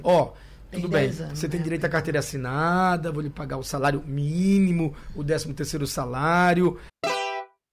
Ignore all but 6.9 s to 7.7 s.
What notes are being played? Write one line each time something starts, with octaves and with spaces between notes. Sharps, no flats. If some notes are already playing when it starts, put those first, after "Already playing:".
G4 B4 E5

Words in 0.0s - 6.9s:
Ó, tudo bem, anos, você né? tem direito à carteira assinada, vou lhe pagar o salário mínimo, o 13 terceiro salário,